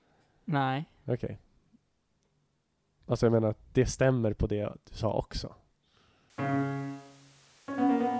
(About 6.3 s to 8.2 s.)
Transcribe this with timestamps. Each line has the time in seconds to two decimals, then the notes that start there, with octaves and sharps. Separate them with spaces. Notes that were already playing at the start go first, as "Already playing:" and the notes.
6.38 C#3 C#4
7.68 C#4
7.78 B3
7.89 A#3
8.00 B3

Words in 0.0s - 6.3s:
nej. Okej. Alltså jag menar att det stämmer på det du sa också.